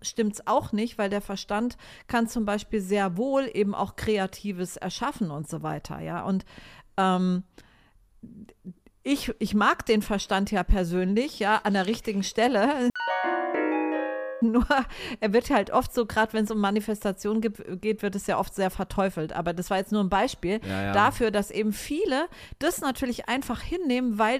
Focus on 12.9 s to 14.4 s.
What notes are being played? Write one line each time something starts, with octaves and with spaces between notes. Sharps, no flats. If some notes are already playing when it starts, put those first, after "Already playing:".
A#5 F#6
C#5 D#5 F#5 D6
C4 E4 F4 D5 F5
D#4 F#4 A4 B4 D#5
G#5
C5 C#5 D#5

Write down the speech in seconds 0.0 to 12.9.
stimmt es auch nicht, weil der Verstand kann zum Beispiel sehr wohl eben auch Kreatives erschaffen und so weiter, ja. Und ähm, ich, ich mag den Verstand ja persönlich, ja, an der richtigen Stelle.